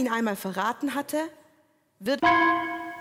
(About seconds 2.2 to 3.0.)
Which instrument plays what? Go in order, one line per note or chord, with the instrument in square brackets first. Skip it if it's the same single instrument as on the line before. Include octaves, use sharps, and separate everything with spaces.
[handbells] E4 F5 B5 C6 G#6 C#7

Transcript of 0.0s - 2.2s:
ihn einmal verraten hatte, wird